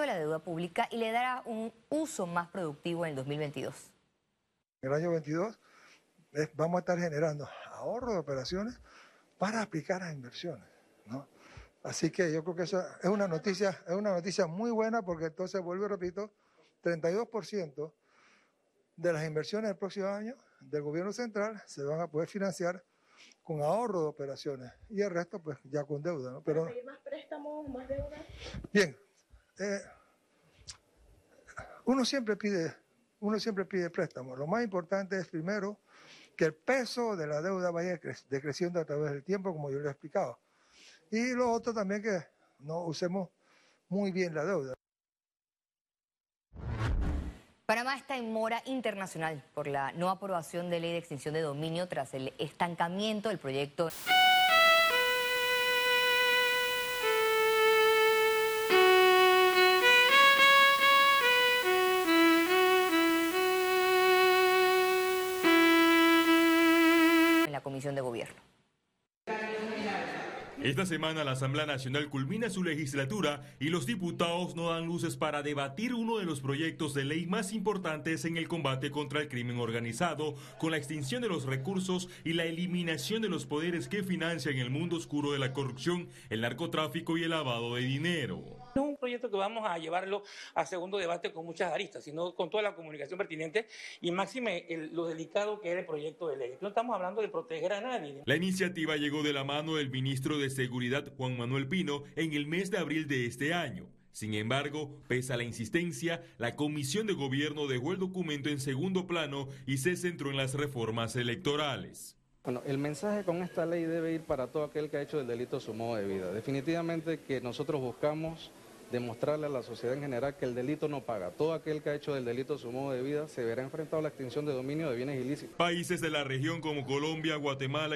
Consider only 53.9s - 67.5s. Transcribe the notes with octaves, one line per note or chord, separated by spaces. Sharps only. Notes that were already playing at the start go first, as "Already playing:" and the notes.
F#5
E5
B4
A4
F#4
F#4
B4
C#5
C#5
C#5
B4
F#4
E4
F#4
E4
F#4
E4
E4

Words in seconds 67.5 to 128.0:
en la Comisión de Gobierno. Esta semana la Asamblea Nacional culmina su legislatura y los diputados no dan luces para debatir uno de los proyectos de ley más importantes en el combate contra el crimen organizado, con la extinción de los recursos y la eliminación de los poderes que financian el mundo oscuro de la corrupción, el narcotráfico y el lavado de dinero. No proyecto que vamos a llevarlo a segundo debate con muchas aristas, sino con toda la comunicación pertinente y máxime lo delicado que es el proyecto de ley. No estamos hablando de proteger a nadie. La iniciativa llegó de la mano del ministro de Seguridad Juan Manuel Pino en el mes de abril de este año. Sin embargo, pese a la insistencia, la Comisión de Gobierno dejó el documento en segundo plano y se centró en las reformas electorales. Bueno, el mensaje con esta ley debe ir para todo aquel que ha hecho el delito su modo de vida. Definitivamente que nosotros buscamos demostrarle a la sociedad en general que el delito no paga. Todo aquel que ha hecho del delito su modo de vida se verá enfrentado a la extinción de dominio de bienes ilícitos. Países de la región como Colombia, Guatemala